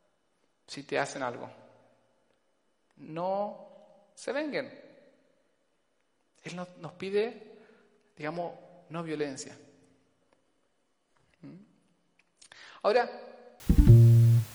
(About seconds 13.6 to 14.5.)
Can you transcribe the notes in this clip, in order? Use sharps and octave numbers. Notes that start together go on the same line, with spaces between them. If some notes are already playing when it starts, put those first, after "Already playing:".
D#3
D4
A#2